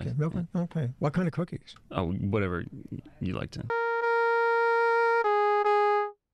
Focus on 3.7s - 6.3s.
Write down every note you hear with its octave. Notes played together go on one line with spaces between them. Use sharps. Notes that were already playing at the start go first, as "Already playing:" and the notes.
Already playing: A#4
A#4
G#4
G#4